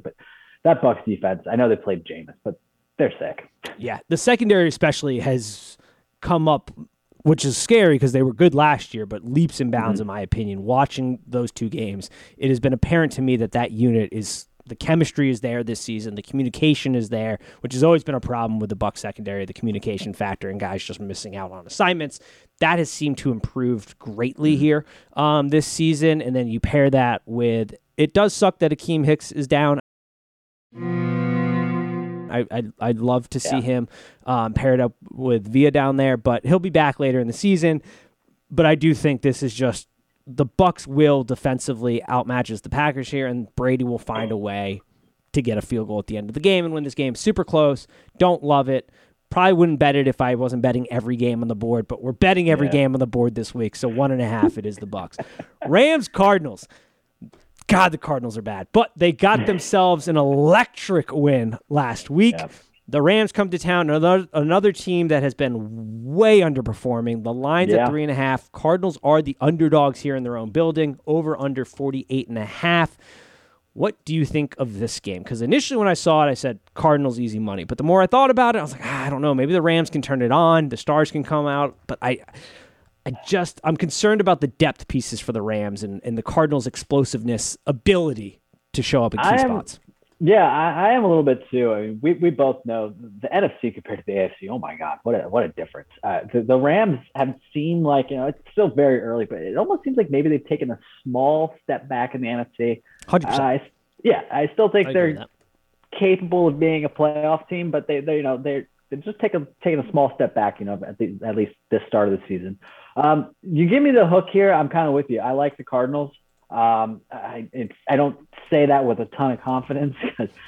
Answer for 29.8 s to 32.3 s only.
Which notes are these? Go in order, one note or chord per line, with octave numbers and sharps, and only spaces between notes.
B2 F3 B3